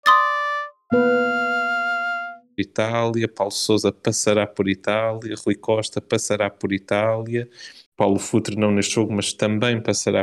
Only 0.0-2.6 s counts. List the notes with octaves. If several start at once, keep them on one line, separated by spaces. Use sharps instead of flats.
D5 C6 D#6 A6
A#3 B3 B4 F5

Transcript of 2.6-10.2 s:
Itália, Paulo Sousa passará por Itália, Rui Costa passará por Itália, Paulo Futre não neste jogo, mas também passará